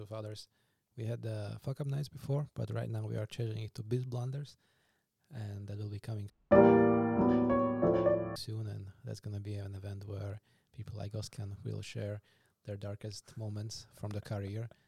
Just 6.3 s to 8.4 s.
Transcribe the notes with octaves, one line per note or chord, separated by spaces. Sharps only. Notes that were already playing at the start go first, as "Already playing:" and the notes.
A2 E3 G3 A#3 D5
A2 F#3 B3
C#5
A2 F3 A3 D5
C#5
D5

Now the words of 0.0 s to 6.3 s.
of others, we had the fuck up nights before, but right now we are changing it to biz blunders, and that will be coming